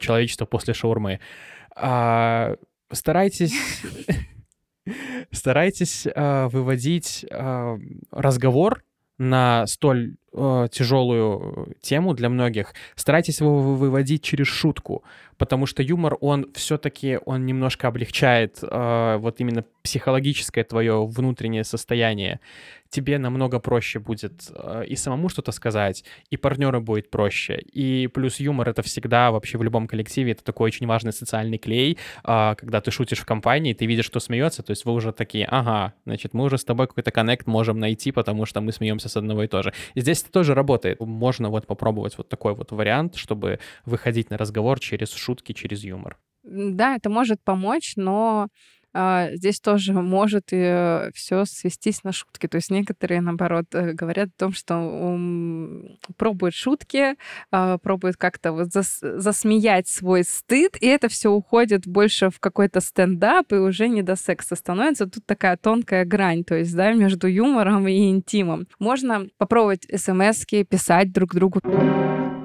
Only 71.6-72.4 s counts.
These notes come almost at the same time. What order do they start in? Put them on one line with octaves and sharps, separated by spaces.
B2 F#3 G3 D#3 C4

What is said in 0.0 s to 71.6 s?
человечество после шаурмы. А, старайтесь... Старайтесь э, выводить э, разговор на столь э, тяжелую тему для многих, старайтесь его выводить через шутку, потому что юмор, он все-таки, он немножко облегчает э, вот именно психологическое твое внутреннее состояние. Тебе намного проще будет э, и самому что-то сказать, и партнеру будет проще. И плюс юмор— это всегда вообще в любом коллективе, это такой очень важный социальный клей, э, когда ты шутишь в компании, ты видишь, что смеется, то есть вы уже такие, ага, значит, мы уже с тобой какой-то коннект можем найти, потому что мы смеемся с одного и то же. Здесь это тоже работает. Можно вот попробовать вот такой вот вариант, чтобы выходить на разговор через шутки, через юмор. Да, это может помочь, но здесь тоже может и все свестись на шутки. То есть некоторые, наоборот, э, говорят о том, что пробуют шутки, uh, пробуют как-то вот зас засмеять свой стыд, и это все уходит больше в какой-то стендап, и уже не до секса становится. Тут такая тонкая грань, то есть, да, между юмором и интимом. Можно попробовать смс писать друг другу